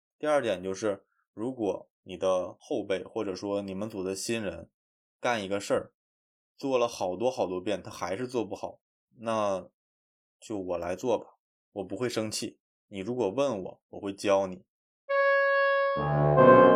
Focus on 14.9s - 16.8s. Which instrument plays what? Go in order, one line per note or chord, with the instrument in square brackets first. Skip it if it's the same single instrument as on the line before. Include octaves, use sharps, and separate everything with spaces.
[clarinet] C#5
[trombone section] D2
[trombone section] A#1 F#2 B2 [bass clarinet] C5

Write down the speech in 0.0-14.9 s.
第二点就是，如果你的后辈或者说你们组的新人，干一个事儿，做了好多好多遍，他还是做不好，那就我来做吧，我不会生气。你如果问我，我会教你。